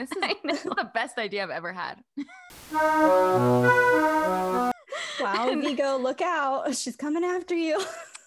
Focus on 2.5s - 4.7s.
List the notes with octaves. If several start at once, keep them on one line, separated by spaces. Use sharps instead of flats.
D#4
F#3
B2
B4
D#4
F#3
B3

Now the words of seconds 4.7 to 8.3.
Wow, Viggo, look out. She's coming after you.